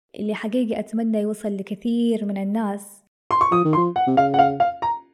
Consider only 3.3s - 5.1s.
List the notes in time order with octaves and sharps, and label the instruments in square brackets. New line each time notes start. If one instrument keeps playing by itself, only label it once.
[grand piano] C6
C#6
[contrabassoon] F3 [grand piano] D#6
[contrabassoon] D#3
[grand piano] C6
[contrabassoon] F3
[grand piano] F#5
[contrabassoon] C3
[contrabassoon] C#3 [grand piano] F5
[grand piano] F#5
F5
F5
A#5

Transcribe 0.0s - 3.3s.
اللي حقيقي أتمنى يوصل لكثير من الناس